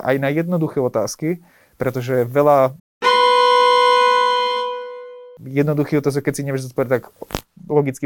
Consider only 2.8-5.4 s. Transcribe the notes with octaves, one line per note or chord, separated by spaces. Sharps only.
B4 C6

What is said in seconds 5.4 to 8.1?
jednoduchých otázok, keď si nevieš zodpovedať, tak logicky